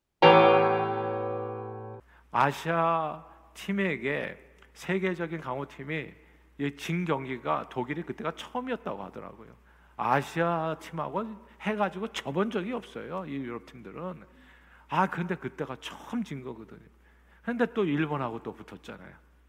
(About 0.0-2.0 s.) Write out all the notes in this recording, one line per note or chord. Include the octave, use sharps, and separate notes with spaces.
A2 E3 B3 G4 C#5 A#5